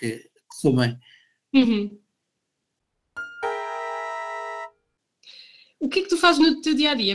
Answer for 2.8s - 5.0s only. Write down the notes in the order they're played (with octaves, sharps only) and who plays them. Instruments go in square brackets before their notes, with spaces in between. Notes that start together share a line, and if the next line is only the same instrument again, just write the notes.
[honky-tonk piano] F6
[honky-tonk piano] G#4 A#4 G5 [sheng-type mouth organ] E5 A#5 B5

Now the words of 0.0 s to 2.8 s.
que sou bem. Uhum.